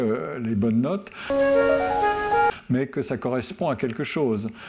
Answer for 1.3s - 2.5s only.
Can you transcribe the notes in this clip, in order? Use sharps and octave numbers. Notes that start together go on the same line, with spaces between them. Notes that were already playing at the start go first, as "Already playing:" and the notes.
Already playing: C#4
C#5
A#4
C#5
D#5
F#5
G#5
G#4
G#4
A#4 G#5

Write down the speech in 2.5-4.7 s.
mais que ça correspond à quelque chose,